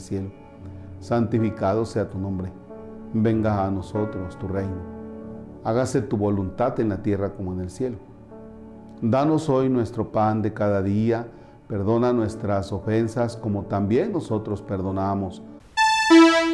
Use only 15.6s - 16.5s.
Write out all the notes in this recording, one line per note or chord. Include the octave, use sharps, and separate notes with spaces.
A5
E4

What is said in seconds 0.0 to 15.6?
cielo, santificado sea tu nombre, venga a nosotros tu reino, hágase tu voluntad en la tierra como en el cielo. Danos hoy nuestro pan de cada día, perdona nuestras ofensas como también nosotros perdonamos